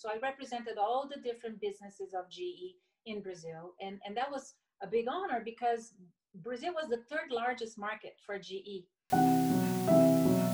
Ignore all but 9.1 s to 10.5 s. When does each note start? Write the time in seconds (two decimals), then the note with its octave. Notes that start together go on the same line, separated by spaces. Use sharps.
9.12 C3 E3 F#5
9.49 B2 F#3
9.87 C3 E3 E5
10.25 B2 F#3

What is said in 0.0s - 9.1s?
So I represented all the different businesses of GE in Brazil. And, and that was a big honor because Brazil was the third largest market for GE.